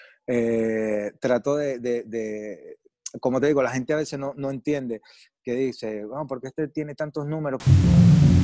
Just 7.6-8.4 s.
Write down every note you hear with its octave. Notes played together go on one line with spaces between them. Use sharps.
F#2 C3
D2 F3
A2 D#3 F3
D3
F#1 B1 F2 C#4